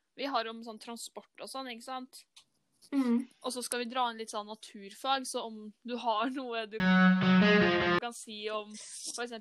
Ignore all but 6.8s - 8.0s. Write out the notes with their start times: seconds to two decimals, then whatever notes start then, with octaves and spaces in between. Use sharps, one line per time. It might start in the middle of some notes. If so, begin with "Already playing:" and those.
Already playing: F#3
7.23 F#3
7.42 G#3
7.62 F3
7.81 F3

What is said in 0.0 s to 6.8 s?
Vi har om sånn transport og sånn, ikke sant? Mm. Og så skal vi dra inn litt sånn naturfag, så om du har noe du